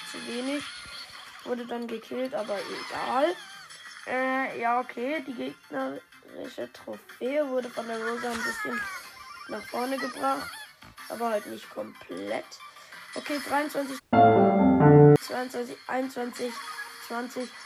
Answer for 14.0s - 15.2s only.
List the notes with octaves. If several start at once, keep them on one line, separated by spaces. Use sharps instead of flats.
A2 F5
G3
F2
D3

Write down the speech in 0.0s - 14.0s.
zu wenig. Wurde dann gekillt, aber egal. Äh, ja, okay. Die gegnerische Trophäe wurde von der Rosa ein bisschen nach vorne gebracht. Aber halt nicht komplett. Okay, 23,